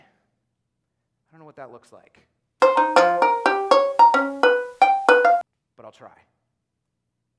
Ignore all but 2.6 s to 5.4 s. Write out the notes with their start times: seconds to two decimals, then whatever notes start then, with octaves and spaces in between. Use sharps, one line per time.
2.62 C5
2.77 D#4
2.96 F3
3.22 A#4
3.46 G4
3.71 C#5
3.99 A#5
4.14 C#4
4.43 B4
4.82 G5
5.09 B4
5.25 F5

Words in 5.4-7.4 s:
but I'll try.